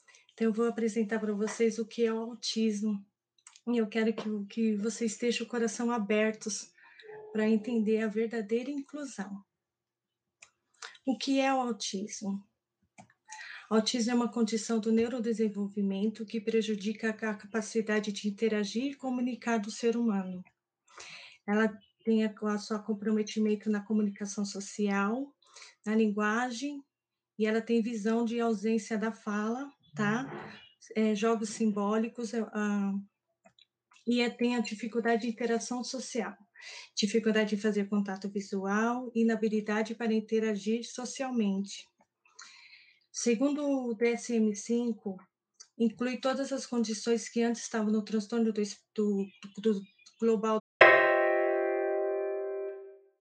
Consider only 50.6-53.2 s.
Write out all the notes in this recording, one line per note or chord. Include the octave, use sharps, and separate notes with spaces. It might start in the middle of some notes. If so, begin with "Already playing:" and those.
F4 G4 C5 C#5 D#5 E5